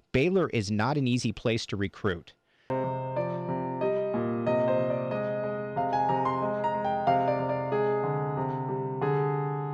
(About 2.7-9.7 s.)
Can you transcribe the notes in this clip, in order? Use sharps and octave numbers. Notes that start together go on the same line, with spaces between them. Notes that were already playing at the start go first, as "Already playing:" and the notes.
Already playing: C3 G#3 C5
C3
F3 D5
C3
G3 D#5
A#2
C3 D#5
C5
C3
D5
G#3 D#5
G#3
C3 F5
G#5
C3 A#5
C6
G#3
A#5
G#3
G5
C3 F5
D5
C3
D5
G#3 G#4
D3
C3
G3
D3 G#4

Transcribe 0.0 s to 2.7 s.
Baylor is not an easy place to recruit.